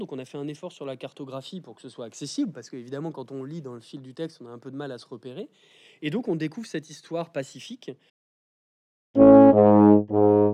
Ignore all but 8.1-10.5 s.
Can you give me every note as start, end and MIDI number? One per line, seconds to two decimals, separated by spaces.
9.15 9.49 45
9.15 9.49 61
9.51 9.94 44
10.09 10.47 44